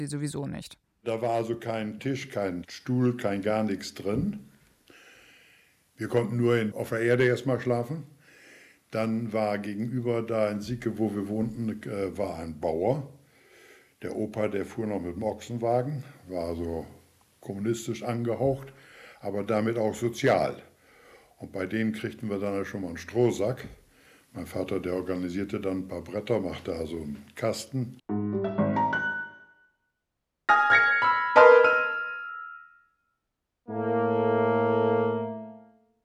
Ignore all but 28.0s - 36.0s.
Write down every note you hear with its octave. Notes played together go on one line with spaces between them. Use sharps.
G#2
G3
E5
G#1
A#5
F#6
G#5 D#6 F6 A#6
F6 G#6 A#6 C#7
B5 E6
A#4 B4 D#5 A5 C6 F6
E6 F6 D#7
A2 A3 A#3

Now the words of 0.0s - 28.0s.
sie sowieso nicht. Da war also kein Tisch, kein Stuhl, kein gar nichts drin. Wir konnten nur in, auf der Erde erstmal schlafen. Dann war gegenüber da in Sieke, wo wir wohnten, äh, war ein Bauer. Der Opa, der fuhr noch mit dem Ochsenwagen, war so kommunistisch angehaucht, aber damit auch sozial. Und bei denen kriegten wir dann schon mal einen Strohsack. Mein Vater, der organisierte dann ein paar Bretter, machte also einen Kasten,